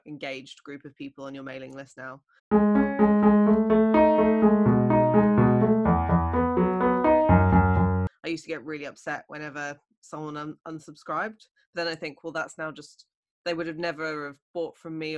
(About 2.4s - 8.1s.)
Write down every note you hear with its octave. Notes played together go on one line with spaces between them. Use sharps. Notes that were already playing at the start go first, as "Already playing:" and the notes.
G#3
C#4
G#3
G#3
A3
A3
D#4
A3
G#3
B2
D#4
G#3
B2
A3
E2
E2
B3
F#3
B3
D#4
F#2
F#2
F#2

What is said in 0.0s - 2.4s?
engaged group of people on your mailing list now.